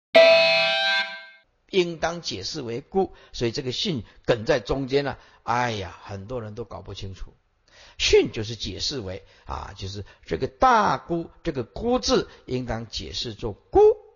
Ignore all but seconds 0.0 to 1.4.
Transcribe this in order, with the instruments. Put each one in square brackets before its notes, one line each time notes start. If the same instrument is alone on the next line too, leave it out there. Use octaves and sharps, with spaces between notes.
[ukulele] E5 [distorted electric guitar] G5 B5